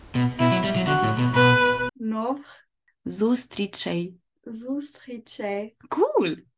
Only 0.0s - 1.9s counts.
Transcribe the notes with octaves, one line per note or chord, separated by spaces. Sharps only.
B2
B2 E4
F#3
G3
F#3
D3 F#4
A2
B2
B2 B4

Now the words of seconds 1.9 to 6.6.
nov, зустрічей. sustrice. Cool.